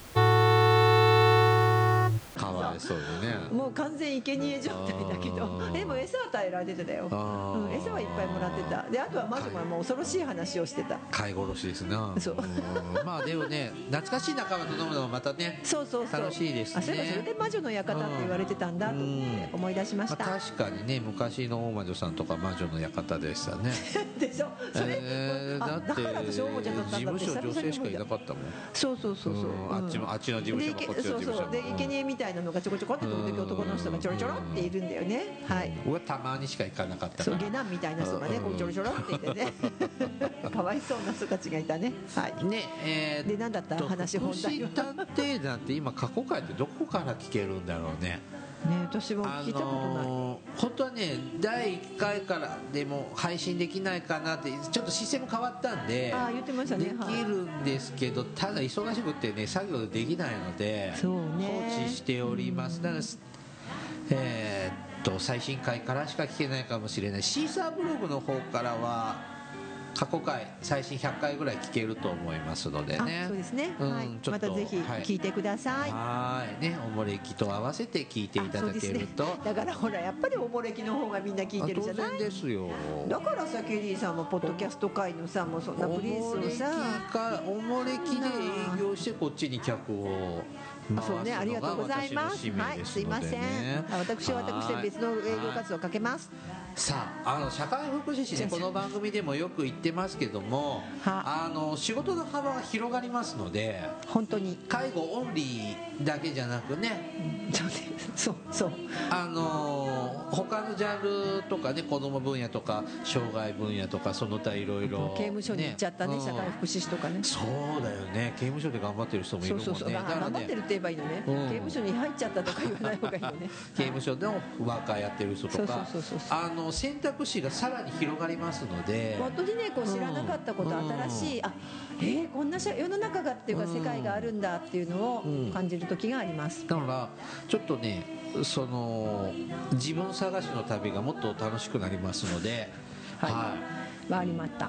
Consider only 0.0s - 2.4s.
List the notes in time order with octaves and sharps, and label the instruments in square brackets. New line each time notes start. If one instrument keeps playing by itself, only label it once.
[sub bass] A2 [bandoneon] F#4 [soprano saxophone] A4